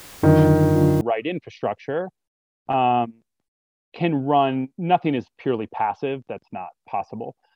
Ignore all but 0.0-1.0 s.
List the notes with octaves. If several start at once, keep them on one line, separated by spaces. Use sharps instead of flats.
F#2 D3 D#3 F#3 D4 F4
D3 F#3 D4 F4